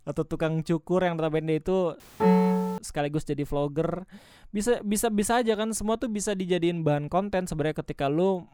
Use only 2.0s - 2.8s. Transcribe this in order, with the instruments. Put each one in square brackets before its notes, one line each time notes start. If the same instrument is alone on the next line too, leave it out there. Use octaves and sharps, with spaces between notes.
[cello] F#3 [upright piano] A4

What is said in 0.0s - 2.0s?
atau tukang cukur yang notabene itu